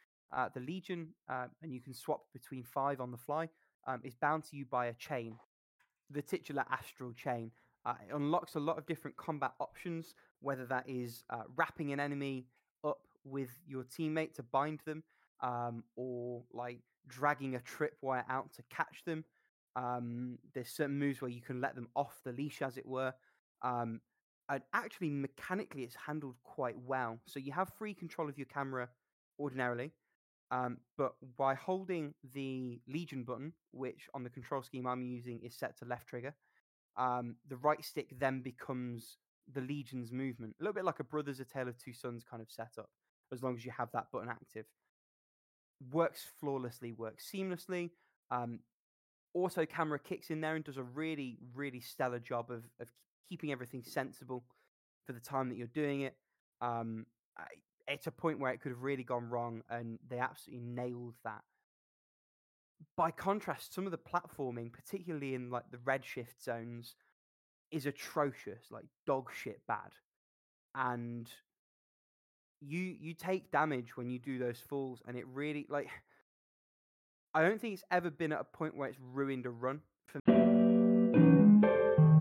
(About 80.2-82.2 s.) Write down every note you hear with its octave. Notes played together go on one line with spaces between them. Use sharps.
F#3 A#3 G4 B4 D5 E5
E3 F#3 C#4 D#4 B4
G#3
G4 A4 C5 D5 A5
D#3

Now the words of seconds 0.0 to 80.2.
Uh, the Legion, uh, and you can swap between five on the fly, um, is bound to you by a chain, the titular astral chain. Uh, it unlocks a lot of different combat options, whether that is uh, wrapping an enemy up with your teammate to bind them, um, or like dragging a tripwire out to catch them. Um, there's certain moves where you can let them off the leash, as it were. Um, and actually, mechanically, it's handled quite well. So you have free control of your camera ordinarily, um, but by holding the Legion button, which on the control scheme I'm using is set to left trigger, um, the right stick then becomes the Legion's movement. A little bit like a Brothers, A Tale of Two Sons kind of setup, as long as you have that button active. Works flawlessly, works seamlessly. Um, auto camera kicks in there and does a really, really stellar job of, of keeping everything sensible for the time that you're doing it. Um, I, it's a point where it could have really gone wrong, and they absolutely nailed that. By contrast, some of the platforming, particularly in like the redshift zones, is atrocious, like dog shit bad. And you you take damage when you do those falls, and it really like I don't think it's ever been at a point where it's ruined a run for